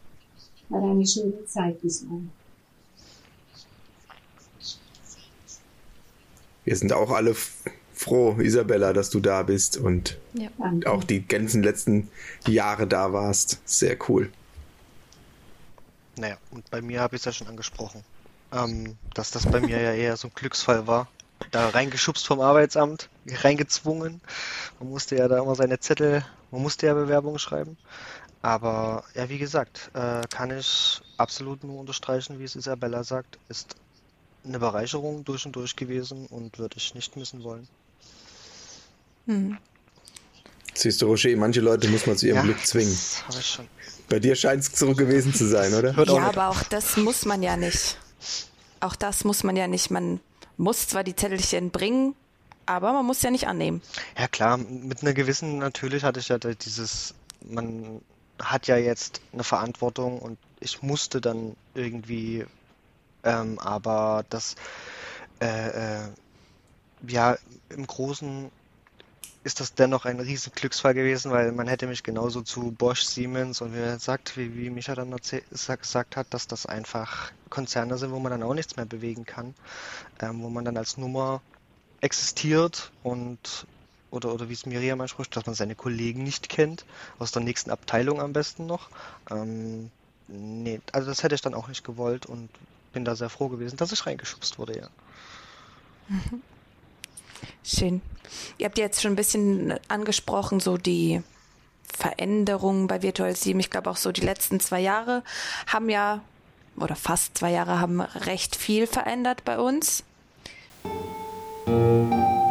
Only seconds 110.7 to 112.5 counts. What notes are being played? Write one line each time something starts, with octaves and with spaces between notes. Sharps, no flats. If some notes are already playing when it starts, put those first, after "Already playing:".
A4
A#2
G5